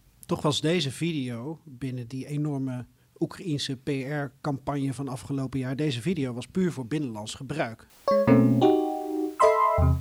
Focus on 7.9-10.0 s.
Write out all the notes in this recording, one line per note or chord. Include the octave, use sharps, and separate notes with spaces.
G#3 C#5
B2 A3 A#3 C4 C#4
D#4 F#4 G4
A4 D#5 E5 B5 C6 E6
E2 C3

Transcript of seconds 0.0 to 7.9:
Toch was deze video binnen die enorme Oekraïense PR-campagne van afgelopen jaar. Deze video was puur voor binnenlands gebruik.